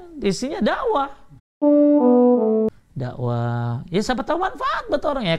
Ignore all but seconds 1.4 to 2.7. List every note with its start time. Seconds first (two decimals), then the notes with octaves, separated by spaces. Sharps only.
1.62 D4
2.00 B3
2.37 A3